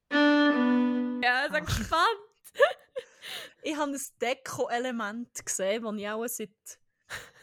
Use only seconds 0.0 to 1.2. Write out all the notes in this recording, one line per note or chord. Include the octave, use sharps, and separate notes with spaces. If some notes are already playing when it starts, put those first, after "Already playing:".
D4
B3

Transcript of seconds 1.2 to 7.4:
ja so gespannt. Ich habe ein Deko-Element gesehen, das ich auch seit